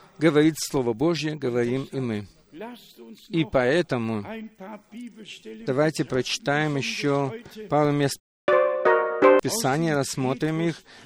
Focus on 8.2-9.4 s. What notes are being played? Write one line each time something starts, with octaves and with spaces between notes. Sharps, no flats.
F#4 C5 D5
F#4 A#4 D#5
D4 G4 C5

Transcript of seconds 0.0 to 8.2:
говорит Слово Божье, говорим и мы. И поэтому давайте прочитаем еще пару мест